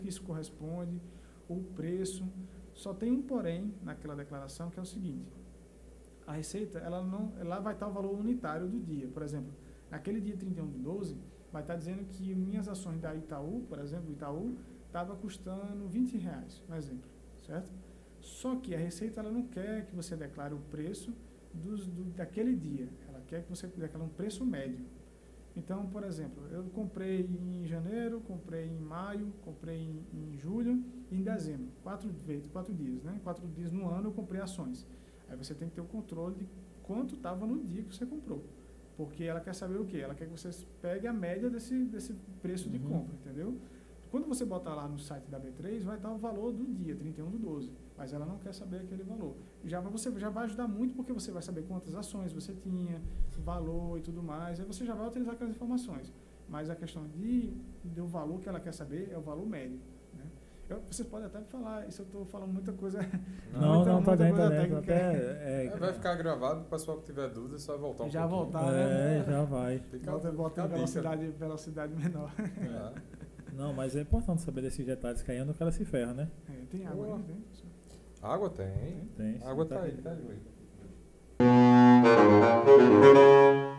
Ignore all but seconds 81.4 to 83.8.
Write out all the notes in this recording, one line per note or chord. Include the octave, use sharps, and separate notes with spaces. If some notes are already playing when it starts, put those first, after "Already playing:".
Already playing: B2
A#2
G#2
G#2
A#2
C#3
B2
G#2
C#3
C#3